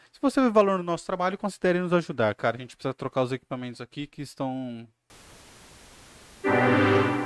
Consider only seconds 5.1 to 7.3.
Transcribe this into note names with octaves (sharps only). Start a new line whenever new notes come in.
G#2 B2 B3 C4 D4 G4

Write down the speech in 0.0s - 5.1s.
Se você vê valor no nosso trabalho, considere nos ajudar, cara. A gente precisa trocar os equipamentos aqui que estão